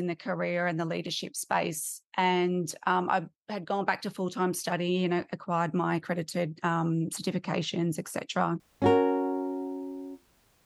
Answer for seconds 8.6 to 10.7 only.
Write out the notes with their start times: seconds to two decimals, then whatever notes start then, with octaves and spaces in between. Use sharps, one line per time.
8.82 C#4 F#4 A#4